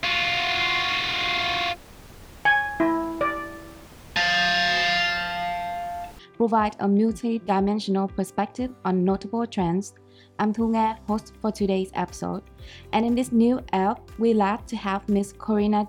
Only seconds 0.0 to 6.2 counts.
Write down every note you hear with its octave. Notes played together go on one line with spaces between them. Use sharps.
F4 F#4
G#5
E4
D5
F5 A5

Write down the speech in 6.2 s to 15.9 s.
provide a multi-dimensional perspective on notable trends. I'm Thu Nga, host for today's episode. And in this new app, we're glad to have Miss Corina